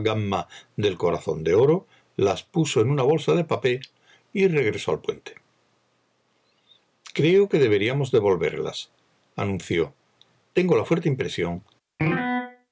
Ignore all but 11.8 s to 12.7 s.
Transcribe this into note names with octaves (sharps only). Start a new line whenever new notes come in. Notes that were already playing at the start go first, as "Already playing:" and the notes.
D#3
F3
C4
B3